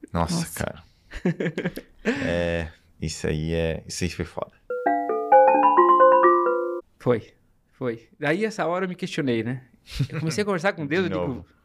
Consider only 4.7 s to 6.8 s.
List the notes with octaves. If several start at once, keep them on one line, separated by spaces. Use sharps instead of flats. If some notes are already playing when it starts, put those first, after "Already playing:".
Already playing: B4
D4 F5
A4
C5 G#5
A5
D4
B5
F4 C6
C6
C5 C6
B5
F4 D6
B4